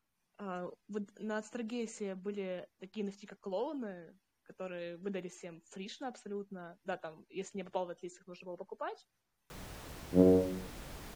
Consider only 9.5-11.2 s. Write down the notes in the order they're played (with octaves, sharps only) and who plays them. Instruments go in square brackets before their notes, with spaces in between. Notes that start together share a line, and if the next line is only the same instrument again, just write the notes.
[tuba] F#2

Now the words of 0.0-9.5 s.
Вот на Старгейсе были такие NFT, как клоуны, которые выдали всем фришно абсолютно. Да, там, если не попал в этот лист, их нужно было покупать.